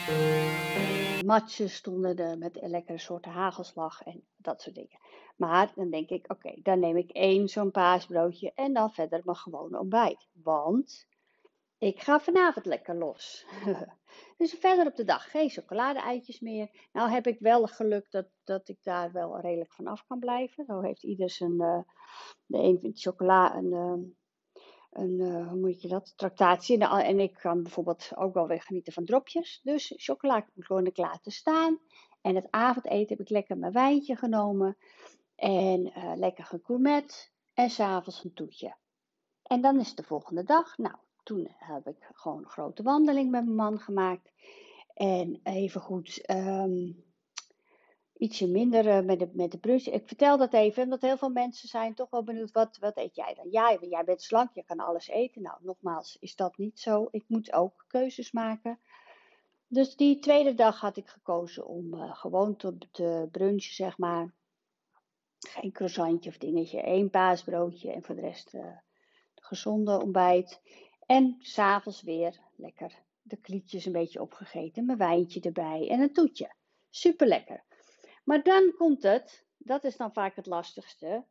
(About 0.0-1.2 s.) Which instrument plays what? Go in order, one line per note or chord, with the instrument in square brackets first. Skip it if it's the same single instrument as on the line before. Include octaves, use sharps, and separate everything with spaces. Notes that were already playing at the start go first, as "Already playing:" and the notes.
Already playing: [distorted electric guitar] F3
[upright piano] D#3
[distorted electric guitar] D#3 [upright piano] G3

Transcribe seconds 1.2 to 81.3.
matjes stonden er met lekkere soorten hagelslag en dat soort dingen. Maar dan denk ik, oké, dan neem ik één zo'n paasbroodje en dan verder mijn gewone ontbijt. Want ik ga vanavond lekker los. dus verder op de dag geen chocolade-eitjes meer. Nou heb ik wel geluk dat, dat ik daar wel redelijk van af kan blijven. Zo heeft ieder zijn, uh, de een vindt chocola een, uh, een uh, hoe moet je dat, tractatie. En ik kan bijvoorbeeld ook wel weer genieten van dropjes. Dus chocola kon ik laten staan. En het avondeten heb ik lekker mijn wijntje genomen. En lekker gegourmet. En s'avonds een toetje. En dan is de volgende dag. Nou, toen heb ik gewoon een grote wandeling met mijn man gemaakt. En even goed um, ietsje minder uh, met, de, met de brunch. Ik vertel dat even, omdat heel veel mensen zijn toch wel benieuwd, wat, wat eet jij dan? Ja, jij bent slank, je kan alles eten. Nou, nogmaals, is dat niet zo. Ik moet ook keuzes maken. Dus die tweede dag had ik gekozen om uh, gewoon te, te brunchen, zeg maar. Geen croissantje of dingetje, één paasbroodje en voor de rest uh, gezonde ontbijt. En s'avonds weer lekker de klietjes een beetje opgegeten, mijn wijntje erbij en een toetje. Super lekker. Maar dan komt het, dat is dan vaak het lastigste.